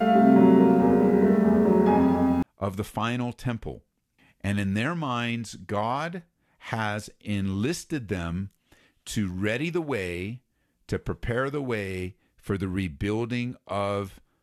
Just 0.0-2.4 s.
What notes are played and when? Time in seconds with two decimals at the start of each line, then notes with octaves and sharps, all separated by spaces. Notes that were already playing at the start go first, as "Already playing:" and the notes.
Already playing: G3 A3 F5
0.15 C3
0.36 F#3
0.58 A#3
0.79 E2
1.00 G3
1.22 A3
1.44 E2
1.65 F#3
1.86 F2 G#5
2.08 F2